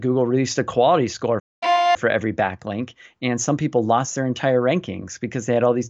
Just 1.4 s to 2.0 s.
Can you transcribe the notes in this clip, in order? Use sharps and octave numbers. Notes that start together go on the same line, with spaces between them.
F4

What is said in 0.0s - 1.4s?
Google released a quality score